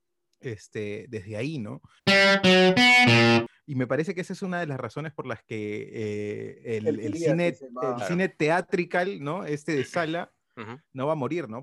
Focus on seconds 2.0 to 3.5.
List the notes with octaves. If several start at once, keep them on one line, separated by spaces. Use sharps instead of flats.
G3
F#3
B3
A#2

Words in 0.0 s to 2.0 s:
este, desde ahí, ¿no?